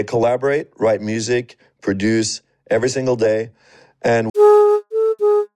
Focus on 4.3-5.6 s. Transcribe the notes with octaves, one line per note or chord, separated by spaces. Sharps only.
G#4
A4
G#4